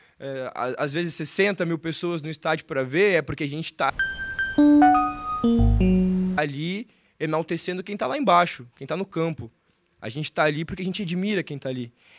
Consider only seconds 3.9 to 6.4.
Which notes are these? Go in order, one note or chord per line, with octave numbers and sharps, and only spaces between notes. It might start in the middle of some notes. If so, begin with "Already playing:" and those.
G6
G6
D4
F#5
D#6
A#3
G#1
F#3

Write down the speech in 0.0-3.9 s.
é, às vezes 60 mil pessoas no estádio para ver, é porque a gente está